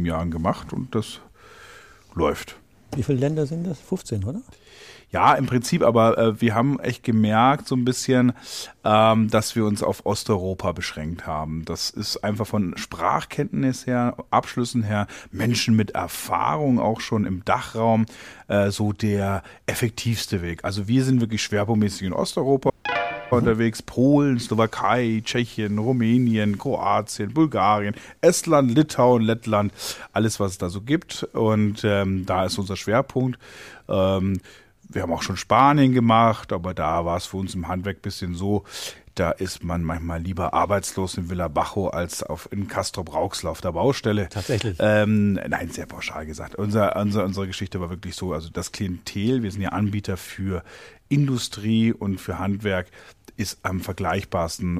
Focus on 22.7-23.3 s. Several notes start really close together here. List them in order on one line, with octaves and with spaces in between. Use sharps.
G#5 B4 F5 D5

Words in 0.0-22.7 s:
Jahren gemacht und das läuft. Wie viele Länder sind das? 15, oder? Ja, im Prinzip, aber äh, wir haben echt gemerkt, so ein bisschen, ähm, dass wir uns auf Osteuropa beschränkt haben. Das ist einfach von Sprachkenntnis her, Abschlüssen her, Menschen mit Erfahrung auch schon im Dachraum, äh, so der effektivste Weg. Also wir sind wirklich schwerpunktmäßig in Osteuropa